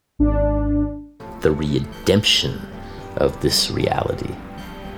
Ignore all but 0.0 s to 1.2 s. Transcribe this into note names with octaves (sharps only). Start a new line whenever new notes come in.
G#1 D4